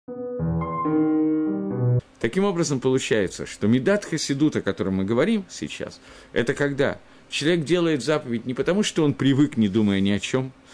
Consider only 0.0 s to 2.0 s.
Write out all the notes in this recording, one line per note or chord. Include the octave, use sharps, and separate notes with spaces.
B3
E2
C6
D#3
G3
B2